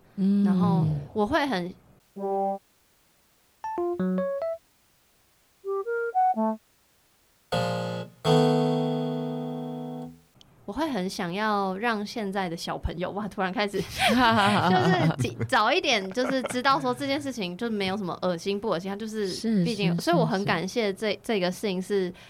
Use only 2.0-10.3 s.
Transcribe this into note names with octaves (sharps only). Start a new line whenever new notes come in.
G3
A5
F4
F#3
C#5
E5
G4
A#4
F#5
A3
A#2 F3 G#3
D#3 A3 B3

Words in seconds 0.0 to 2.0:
嗯，然后我会很。